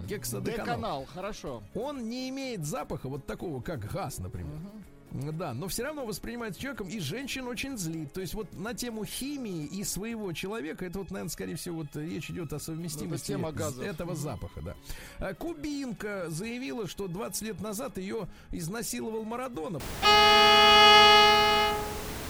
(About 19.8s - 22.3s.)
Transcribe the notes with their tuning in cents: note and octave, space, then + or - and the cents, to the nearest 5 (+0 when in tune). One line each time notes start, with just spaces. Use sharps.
A3 +0 G#4 +15